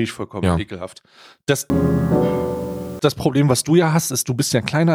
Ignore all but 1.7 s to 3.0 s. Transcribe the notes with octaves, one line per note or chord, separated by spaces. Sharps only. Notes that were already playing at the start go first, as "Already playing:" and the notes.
Already playing: E2 C3 F3 G#3 C#4
F#3 B3 D4